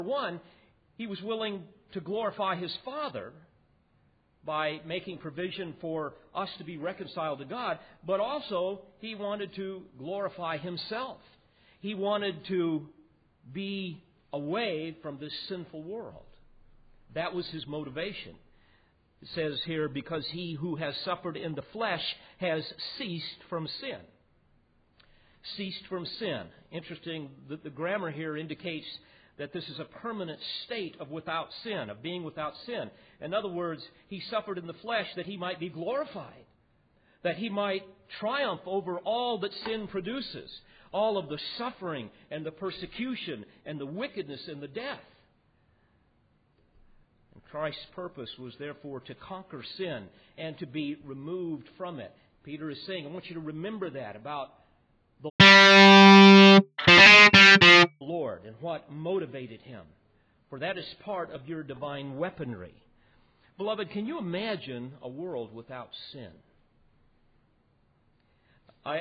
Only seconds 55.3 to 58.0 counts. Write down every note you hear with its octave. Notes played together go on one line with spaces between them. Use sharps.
G3
F3
G3
G#3
G3
F3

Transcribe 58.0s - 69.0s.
Lord and what motivated him for that is part of your divine weaponry. Beloved, can you imagine a world without sin? I,